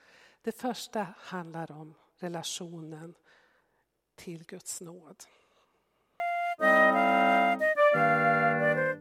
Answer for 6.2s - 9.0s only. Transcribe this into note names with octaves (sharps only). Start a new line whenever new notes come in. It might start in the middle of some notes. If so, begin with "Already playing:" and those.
Already playing: F5
A2 G3 C4 D#4 D#5
F5
D#5
D5
G2 D#3 A#3 D4 F5
D5
C5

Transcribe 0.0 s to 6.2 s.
Det första handlar om relationen till Guds nåd.